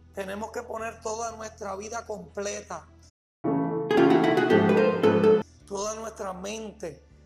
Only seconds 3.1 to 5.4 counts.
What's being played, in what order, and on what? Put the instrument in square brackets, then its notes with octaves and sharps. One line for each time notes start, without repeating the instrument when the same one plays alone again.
[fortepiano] C#3 E3 A3
[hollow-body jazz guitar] G#4
[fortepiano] C#3 E3 A3 [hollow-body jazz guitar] F4 G4
[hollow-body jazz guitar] E4 F#4
E4 F#4
F#4 G#4
[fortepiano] G#2 F3 A3 [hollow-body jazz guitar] G4 A4
[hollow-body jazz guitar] B4
A#4 C5
[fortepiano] G#2 F3 A3 [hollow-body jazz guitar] A4 B4
[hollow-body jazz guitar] A4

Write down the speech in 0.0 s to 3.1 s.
Tenemos que poner toda nuestra vida completa,